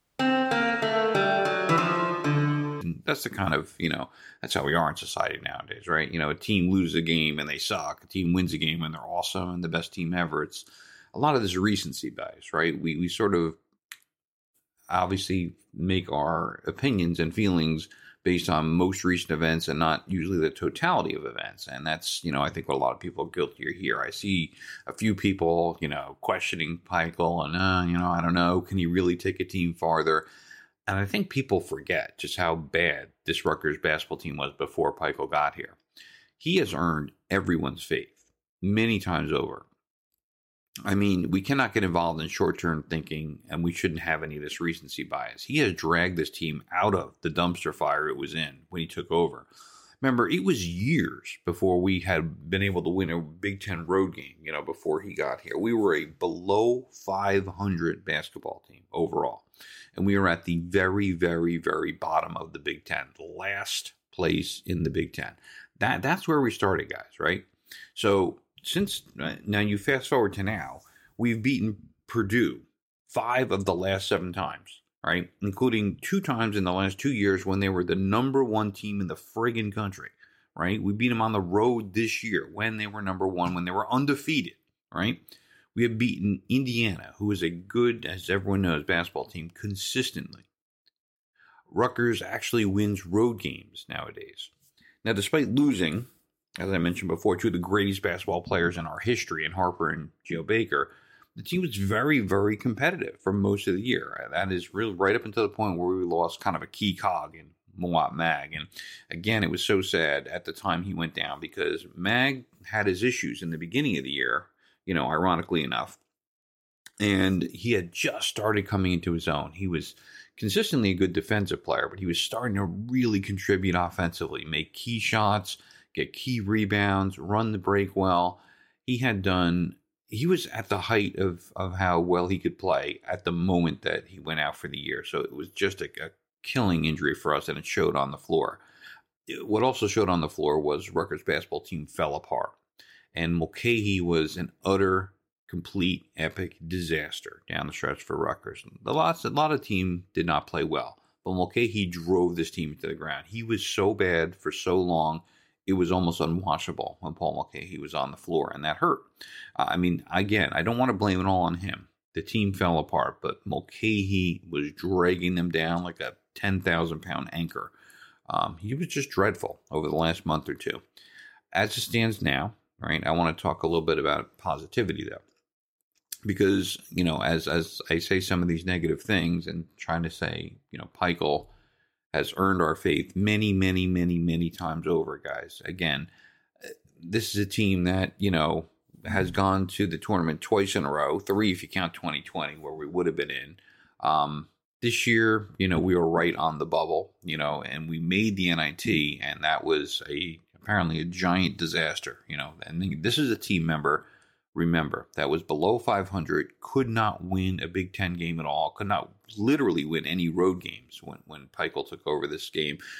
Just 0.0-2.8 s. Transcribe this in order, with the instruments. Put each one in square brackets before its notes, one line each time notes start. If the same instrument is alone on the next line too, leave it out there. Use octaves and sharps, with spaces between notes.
[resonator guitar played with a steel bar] C4
A#3
A3
G3
F#3
E3
F3
D3